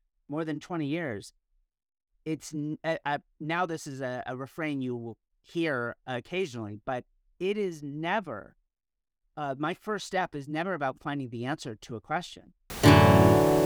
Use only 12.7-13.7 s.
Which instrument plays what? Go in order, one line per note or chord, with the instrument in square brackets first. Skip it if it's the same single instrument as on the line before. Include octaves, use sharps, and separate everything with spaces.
[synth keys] F#2 A2 [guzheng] D3 E3 F#3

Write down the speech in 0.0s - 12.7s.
more than 20 years, it's uh, uh, now this is a, a, refrain you will hear occasionally, but it is never, uh, my first step is never about finding the answer to a question.